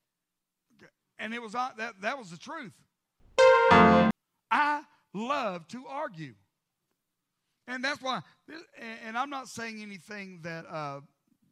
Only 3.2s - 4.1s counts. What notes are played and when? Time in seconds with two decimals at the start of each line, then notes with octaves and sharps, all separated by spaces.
3.39 A#4 C5
3.71 F2 D#3 F#3 A3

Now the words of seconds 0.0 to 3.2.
And it was uh, that, that was the truth.